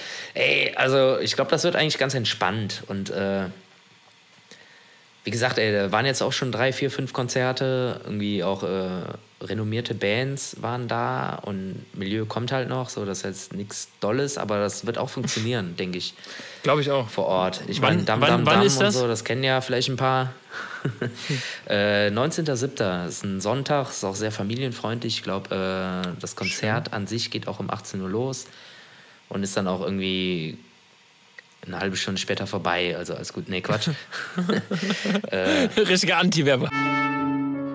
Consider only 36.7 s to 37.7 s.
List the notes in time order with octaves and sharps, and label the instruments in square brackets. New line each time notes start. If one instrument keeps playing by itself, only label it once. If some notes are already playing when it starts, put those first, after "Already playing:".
Already playing: [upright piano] C#3 [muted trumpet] A4
[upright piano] D4
C#3
C#4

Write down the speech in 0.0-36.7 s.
Ey, also ich glaube, das wird eigentlich ganz entspannt. Und äh, wie gesagt, ey, da waren jetzt auch schon drei, vier, fünf Konzerte. Irgendwie auch äh, renommierte Bands waren da und Milieu kommt halt noch. So, das ist jetzt nichts Dolles, aber das wird auch funktionieren, denke ich, Glaube ich auch. vor Ort. Ich meine, Dam wann- Dam wann Dam ist und das? so, das kennen ja vielleicht ein paar. äh, 19.07. ist ein Sonntag, ist auch sehr familienfreundlich. Ich glaube, äh, das Konzert an sich geht auch um 18 Uhr los und ist dann auch irgendwie eine halbe Stunde später vorbei. Also alles gut. Nee, Quatsch. Richtige Anti-Werbe.